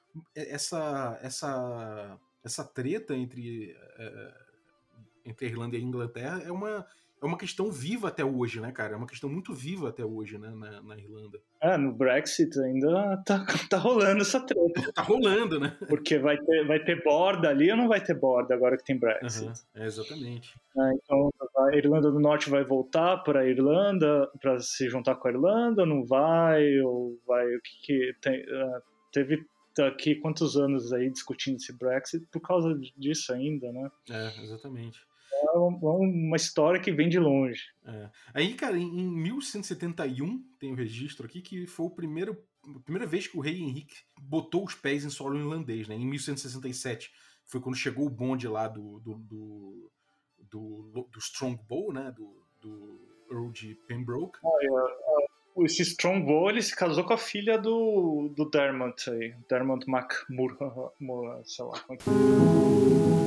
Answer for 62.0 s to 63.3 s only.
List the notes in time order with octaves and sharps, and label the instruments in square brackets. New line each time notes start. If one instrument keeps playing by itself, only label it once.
[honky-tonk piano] C3 [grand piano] G#3
[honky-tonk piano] C3
[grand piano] G#3
[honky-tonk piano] E3
C3
C3
E3
E3